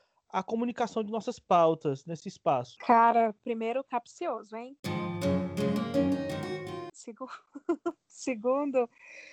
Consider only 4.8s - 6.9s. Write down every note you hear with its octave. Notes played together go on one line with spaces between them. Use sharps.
G#2 D#3 F3
F#2 C#3
F#2 C#3 G#3
A#3
F#2 D#3 C#4
D#4
G#2 D#3 F#4
F#4
D#3 F4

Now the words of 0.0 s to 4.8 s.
a comunicação de nossas pautas nesse espaço? Cara, primeiro capcioso, hein?